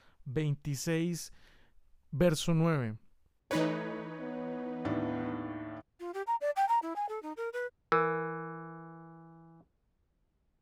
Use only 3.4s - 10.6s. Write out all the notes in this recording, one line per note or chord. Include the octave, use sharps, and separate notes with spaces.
E3 A3 D#4 B4 C#5
B3
D#2 A2 D4
F4
G4
A#5
D5
G5
A#5
E4
G#5
A4
D#4
A#4
B4
E3 A#4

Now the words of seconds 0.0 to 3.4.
26, verso 9.